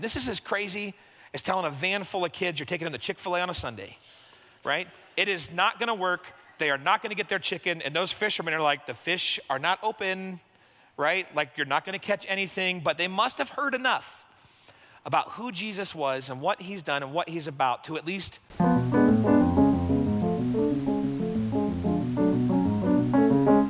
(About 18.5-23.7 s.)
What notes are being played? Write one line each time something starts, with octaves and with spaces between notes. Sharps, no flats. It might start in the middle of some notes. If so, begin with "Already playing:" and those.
F3 B3
B2
G#3 B3 D4
A2
G#3 B3 D4
F2
C#3 G#3 C#4
F2
C#3 G#3 B3
G#2
F3 A3
B2
A3 D4
C#3
G#3 C#4
C#3
F3 A3
A2
G#3 C#4
F2
D3 F3 G#3
B2
F#3 A3 D4
B2
F#3 C#4
G#2
F#3 B3 D4
B2
A3 C#4
C#3
G#3 C#4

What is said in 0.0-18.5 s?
This is as crazy as telling a van full of kids you're taking them to Chick fil A on a Sunday, right? It is not gonna work. They are not gonna get their chicken. And those fishermen are like, the fish are not open, right? Like you're not gonna catch anything, but they must have heard enough about who Jesus was and what he's done and what he's about to at least